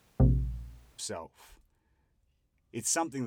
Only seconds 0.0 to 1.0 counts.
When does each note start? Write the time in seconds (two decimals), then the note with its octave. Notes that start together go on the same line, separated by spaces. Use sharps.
0.20 A#1 C3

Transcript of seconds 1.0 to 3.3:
self. It's something